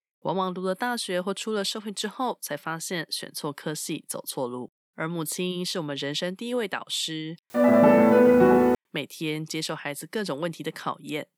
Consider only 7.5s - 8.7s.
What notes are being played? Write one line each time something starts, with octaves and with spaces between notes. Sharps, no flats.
B3 D5
E5
A2
D5
E3 A4
A2
B3 B4
E2 B4
E3 F#4
A4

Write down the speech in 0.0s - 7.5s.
往往读了大学或出了社会之后，才发现选错科系，走错路。而母亲是我们人生第一位导师，